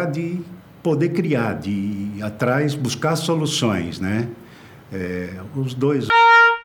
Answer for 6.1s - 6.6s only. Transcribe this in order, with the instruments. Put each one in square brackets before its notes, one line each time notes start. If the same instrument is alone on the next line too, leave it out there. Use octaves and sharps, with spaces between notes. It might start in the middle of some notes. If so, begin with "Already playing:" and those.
Already playing: [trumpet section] A#4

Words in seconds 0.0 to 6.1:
de poder criar, de ir atrás, buscar soluções, né? É, os dois